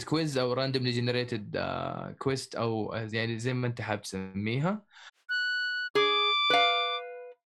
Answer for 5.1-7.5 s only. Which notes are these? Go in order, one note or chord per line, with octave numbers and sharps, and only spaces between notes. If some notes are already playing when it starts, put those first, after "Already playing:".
F#6
G#4 D6
B4 F5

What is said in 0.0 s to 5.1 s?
quiz أو randomly generated quest أو يعني زي ما أنت حاب تسميها.